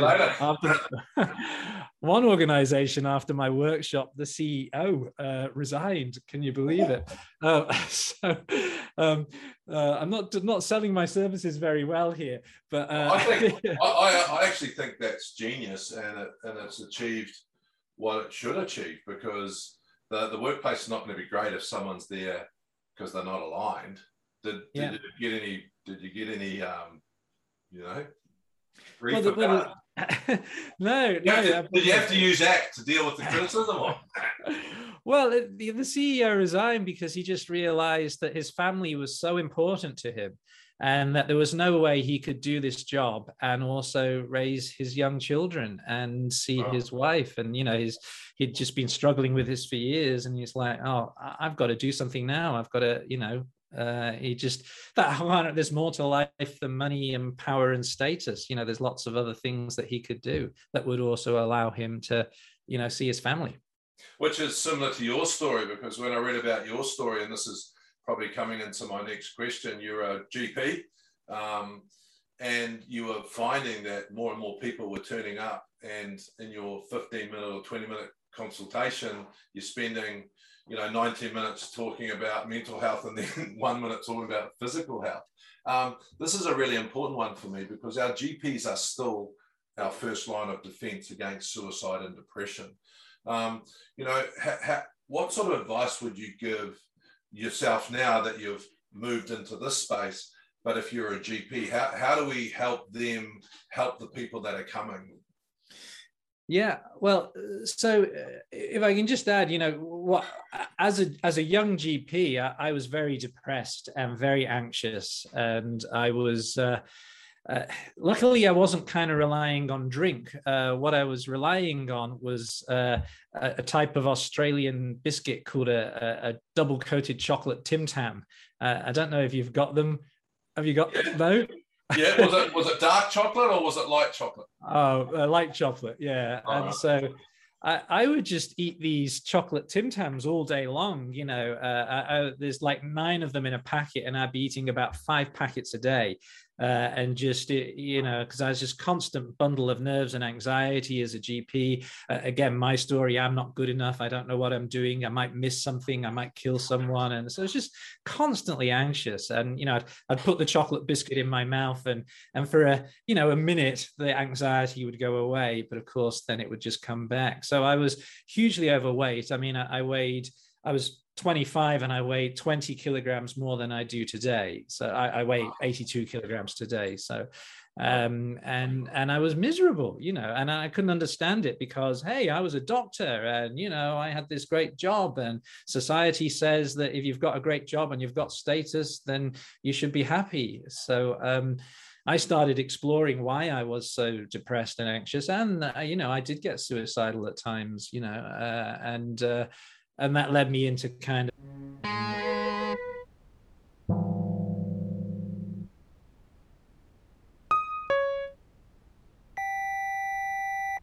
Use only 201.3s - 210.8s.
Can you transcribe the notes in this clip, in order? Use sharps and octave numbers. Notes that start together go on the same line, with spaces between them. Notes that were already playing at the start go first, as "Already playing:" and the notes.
C#3
A2 G#3
B4
G#2 E3 F3 G3
D#6
C#5
G5 B6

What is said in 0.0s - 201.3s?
after one organization after my workshop, the CEO uh, resigned. Can you believe it? Uh, so um, uh, I'm not not selling my services very well here, but uh, I think I, I, actually think that's genius, and it, and it's achieved what it should achieve because the, the workplace is not going to be great if someone's there because they're not aligned. Did, yeah. did you get any? Did you get any? Um, you know, well, the, well, no, You no. to- did you have to use ACT to deal with the criticism? Or? well, it- the, the CEO resigned because he just realized that his family was so important to him and that there was no way he could do this job and also raise his young children and see Wow. his wife. And, you know, his, he'd just been struggling with this for years. And he's like, oh, I've got to do something now. I've got to, you know, uh, he just that there's more to life than money and power and status. You know, there's lots of other things that he could do that would also allow him to, you know, see his family. Which is similar to your story because when I read about your story, and this is probably coming into my next question, you're a GP um, and you were finding that more and more people were turning up, and in your 15 minute or 20 minute consultation, you're spending you know 19 minutes talking about mental health and then one minute talking about physical health. Um, this is a really important one for me because our GPs are still our first line of defense against suicide and depression. Um, you know, ha, ha, what sort of advice would you give yourself now that you've moved into this space? But if you're a GP, how, how do we help them help the people that are coming? Yeah, well, so uh, if I can just add, you know, what as a as a young GP, I, I was very depressed and very anxious, and I was. Uh, uh, luckily, I wasn't kind of relying on drink. Uh, what I was relying on was uh, a, a, type of Australian biscuit called a, a, a double coated chocolate Tim Tam. Uh, I don't know if you've got them. Have you got Yeah. no? Yeah, was it was it dark chocolate or was it light chocolate? Oh, uh, light chocolate, yeah. Oh. And so I, I would just eat these chocolate Tim Tams all day long. You know, uh, I, I, there's like nine of them in a packet, and I'd be eating about five packets a day. Uh, and just you know, because I was just constant bundle of nerves and anxiety as a GP. Uh, again, my story: I'm not good enough. I don't know what I'm doing. I might miss something. I might kill someone, and so it's just constantly anxious. And you know, I'd, I'd put the chocolate biscuit in my mouth, and and for a you know a minute the anxiety would go away but of course then it would just come back so i was hugely overweight i mean i, I weighed i was 25 and i weighed 20 kilograms more than i do today. So i, I weigh 82 kilograms today. So um and and i was miserable you know and i couldn't understand it because hey i was a doctor and you know i had this great job and society says that if you've got a great job and you've got status then you should be happy. So um I started exploring why I was so depressed and anxious, and uh, you know, I did get suicidal at times, you know, uh, and uh, and that led me into kind